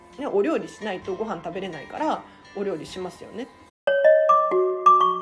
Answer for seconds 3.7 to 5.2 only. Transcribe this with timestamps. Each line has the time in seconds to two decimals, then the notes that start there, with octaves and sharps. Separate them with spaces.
3.87 C#5
4.04 D#5
4.29 D6
4.51 F#4
4.86 D6
5.01 C#6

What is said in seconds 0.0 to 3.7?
ね、お料理しないとご飯食べれないからお料理しますよね。